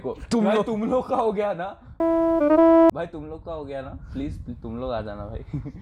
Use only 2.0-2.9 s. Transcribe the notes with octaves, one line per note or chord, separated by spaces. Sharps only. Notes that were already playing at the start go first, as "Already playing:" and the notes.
Already playing: E4
D4
D#4
E4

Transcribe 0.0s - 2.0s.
को। तुम भाई लोग- तुम लोग का हो गया ना?